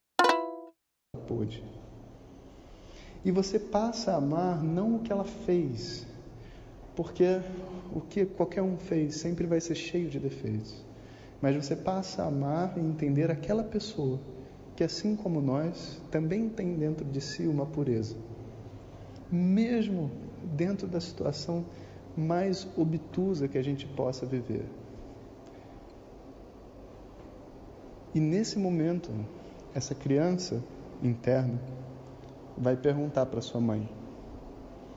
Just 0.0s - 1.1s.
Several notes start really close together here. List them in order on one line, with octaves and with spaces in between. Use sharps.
F4 B4 E4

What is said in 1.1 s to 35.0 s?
pôde. E você passa a amar não o que ela fez, porque o que qualquer um fez sempre vai ser cheio de defeitos. Mas você passa a amar e entender aquela pessoa que, assim como nós, também tem dentro de si uma pureza. Mesmo dentro da situação mais obtusa que a gente possa viver. E nesse momento, essa criança interna vai perguntar para sua mãe: